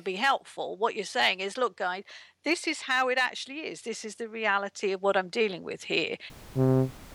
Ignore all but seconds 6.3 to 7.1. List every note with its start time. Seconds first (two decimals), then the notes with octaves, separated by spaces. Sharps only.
6.57 C3